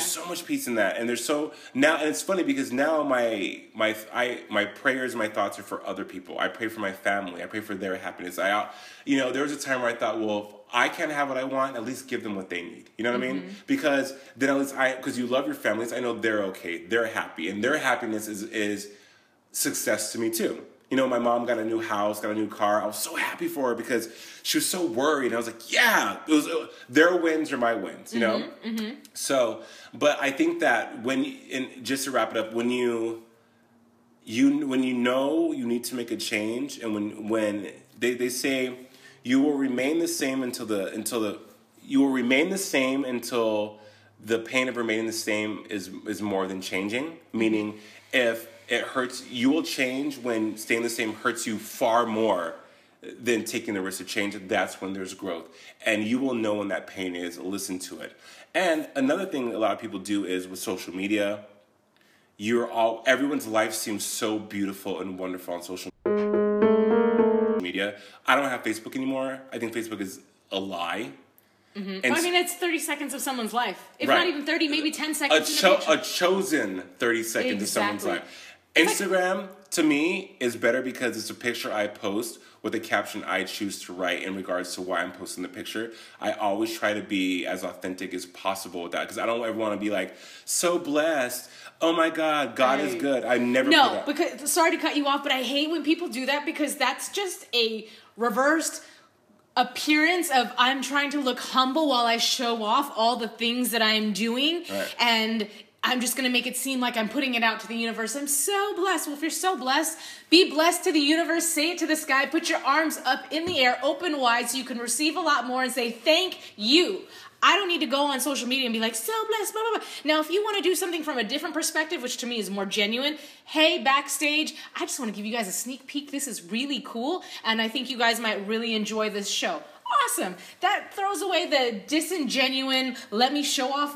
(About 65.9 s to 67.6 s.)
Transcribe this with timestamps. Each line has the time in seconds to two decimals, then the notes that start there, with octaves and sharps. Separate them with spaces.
66.06 G#3
66.34 G#3
66.62 A3
66.91 A#3
67.18 A3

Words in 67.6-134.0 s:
media. I don't have Facebook anymore. I think Facebook is a lie. Mm-hmm. And I mean, it's 30 seconds of someone's life. If Right. not even 30, maybe 10 seconds. in cho- a chosen 30 seconds of someone's life. Instagram to me is better because it's a picture I post with a caption I choose to write in regards to why I'm posting the picture. I always try to be as authentic as possible with that because I don't ever want to be like so blessed. Oh my God, God is good. I never No, that. because sorry to cut you off, but I hate when people do that because that's just a reversed appearance of I'm trying to look humble while I show off all the things that I'm doing Right. and I'm just gonna make it seem like I'm putting it out to the universe. I'm so blessed. Well, if you're so blessed, be blessed to the universe. Say it to the sky. Put your arms up in the air, open wide, so you can receive a lot more and say, Thank you. I don't need to go on social media and be like, so blessed, blah, blah, blah. Now, if you want to do something from a different perspective, which to me is more genuine, hey, backstage, I just want to give you guys a sneak peek. This is really cool, and I think you guys might really enjoy this show. Awesome. That throws away the disingenuine, let me show off